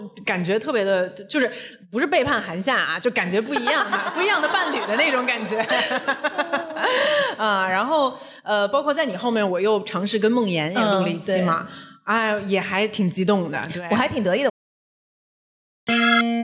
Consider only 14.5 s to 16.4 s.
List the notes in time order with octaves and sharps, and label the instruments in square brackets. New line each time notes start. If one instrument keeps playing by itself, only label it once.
[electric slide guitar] A#3 [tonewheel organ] F5 E6 G#6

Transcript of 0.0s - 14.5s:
感觉特别的，就是不是背叛韩夏啊，就感觉不一样啊，不一样的伴侣的那种感觉，啊，然后呃，包括在你后面，我又尝试跟梦妍也录了一期嘛。哎，也还挺激动的，对我还挺得意的。